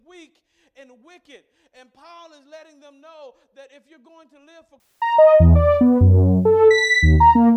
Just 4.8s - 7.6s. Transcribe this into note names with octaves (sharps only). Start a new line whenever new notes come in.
A#5
D#5
E2
D5
B3
F#2
A4
B6
D#2
A#5
A#3